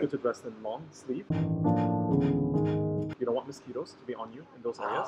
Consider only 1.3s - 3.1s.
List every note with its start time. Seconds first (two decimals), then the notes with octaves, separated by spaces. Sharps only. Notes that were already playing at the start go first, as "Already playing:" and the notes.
Already playing: A1 G2 D#3
1.64 A2 F3 A#3 D4
2.09 D2 C#3 E3 G#3 B3
2.54 G#2 D#3 G#3
2.97 D#3